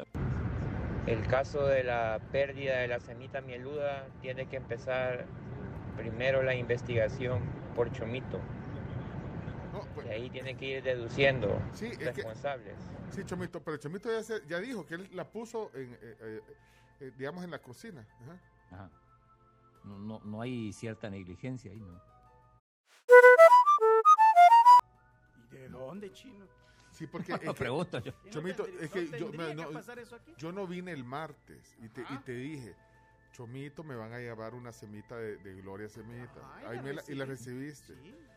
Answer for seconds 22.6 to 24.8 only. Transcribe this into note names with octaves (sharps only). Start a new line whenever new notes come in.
B4
B4
E5
B5
D6
A4
D#6
A5
F5
A#5
B5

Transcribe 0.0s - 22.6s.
El caso de la pérdida de la semita mieluda tiene que empezar primero la investigación por Chomito. y ahí tiene que ir deduciendo Sí, es que- responsables. Sí, Chomito, pero Chomito ya, se- ya dijo que él la puso en, eh, eh, eh, digamos, en la cocina. Ajá. Ajá. No, no, no hay cierta negligencia ahí, ¿no?